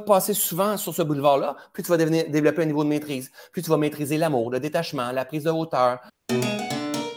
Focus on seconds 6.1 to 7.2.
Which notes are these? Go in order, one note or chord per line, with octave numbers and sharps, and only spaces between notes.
B2
G#3
F#5
D3
A#4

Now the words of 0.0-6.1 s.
passer souvent sur ce boulevard-là, plus tu vas développer un niveau de maîtrise, plus tu vas maîtriser l'amour, le détachement, la prise de hauteur,